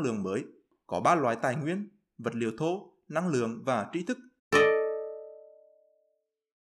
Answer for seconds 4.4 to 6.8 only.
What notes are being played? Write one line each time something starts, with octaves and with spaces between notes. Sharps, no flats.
A4 D5 D#5